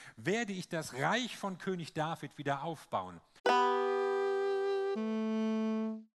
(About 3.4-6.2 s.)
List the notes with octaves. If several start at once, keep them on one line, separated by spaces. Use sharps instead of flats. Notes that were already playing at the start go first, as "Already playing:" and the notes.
B3 G4 B4
A3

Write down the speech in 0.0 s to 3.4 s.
werde ich das Reich von König David wieder aufbauen.